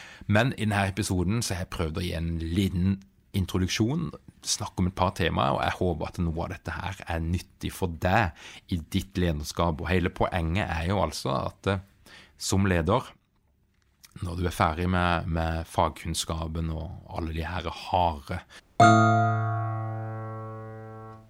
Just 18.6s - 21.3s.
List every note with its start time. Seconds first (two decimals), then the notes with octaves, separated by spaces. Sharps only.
18.80 A2 F5 D#6 F6